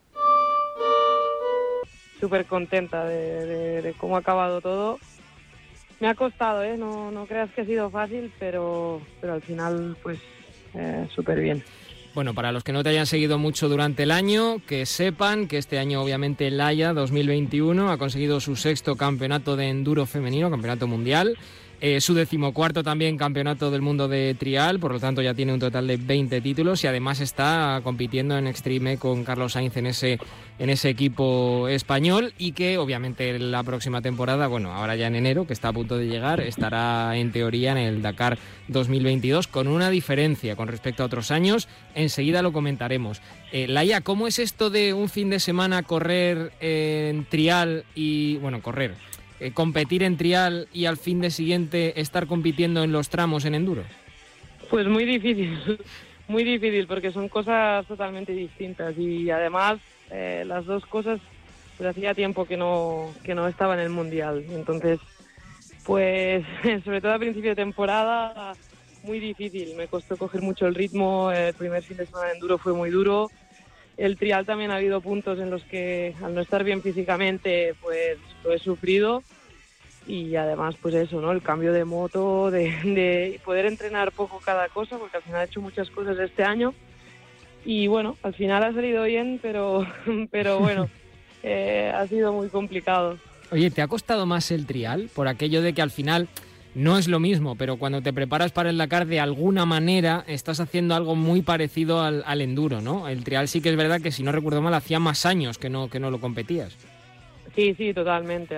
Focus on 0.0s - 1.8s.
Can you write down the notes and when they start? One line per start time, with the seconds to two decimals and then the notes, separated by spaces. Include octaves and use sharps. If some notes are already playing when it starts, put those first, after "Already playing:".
0.14 D5 D6
0.76 A#4 D5
1.40 B4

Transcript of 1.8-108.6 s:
súper contenta de, cómo ha acabado todo. Me ha costado, ¿eh? No, no creas que ha sido fácil, pero, pero al final, pues, eh, súper bien. Bueno, para los que no te hayan seguido mucho durante el año, que sepan que este año obviamente Laia 2021 ha conseguido su sexto campeonato de enduro femenino, campeonato mundial, Eh, su decimocuarto también campeonato del mundo de trial, por lo tanto ya tiene un total de 20 títulos y además está compitiendo en Extreme con Carlos Sainz en ese, en ese equipo español y que obviamente la próxima temporada, bueno, ahora ya en enero, que está a punto de llegar, estará en teoría en el Dakar 2022 con una diferencia con respecto a otros años. Enseguida lo comentaremos. Eh, Laia, ¿cómo es esto de un fin de semana correr en trial y, bueno, correr? Eh, competir en trial y al fin de siguiente estar compitiendo en los tramos en enduro? Pues muy difícil, muy difícil porque son cosas totalmente distintas y además eh, las dos cosas pues hacía tiempo que no, que no estaba en el mundial. Entonces, pues sobre todo a principio de temporada muy difícil, me costó coger mucho el ritmo, el primer fin de semana de enduro fue muy duro. El trial también ha habido puntos en los que al no estar bien físicamente pues lo he sufrido y además pues eso, ¿no? El cambio de moto, de, poder entrenar poco cada cosa, porque al final he hecho muchas cosas este año y bueno, al final ha salido bien, pero, pero bueno, eh, ha sido muy complicado. Oye, ¿te ha costado más el trial por aquello de que al final no es lo mismo, pero cuando te preparas para el Dakar de alguna manera estás haciendo algo muy parecido al, al enduro, ¿no? El trial sí que es verdad que si no recuerdo mal hacía más años que no, que no lo competías. Sí, sí, totalmente.